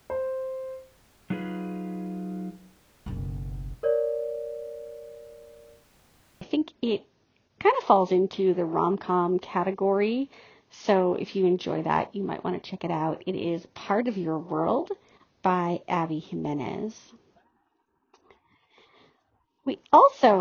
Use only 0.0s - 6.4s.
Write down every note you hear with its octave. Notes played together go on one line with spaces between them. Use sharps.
C5
F#3 D#4 F4 G#4 B4
F#1 B1
A#4 C#5 D5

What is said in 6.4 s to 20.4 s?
think it kind of falls into the rom com category. So if you enjoy that, you might want to check it out. It is Part of Your World by Abby Jimenez. We also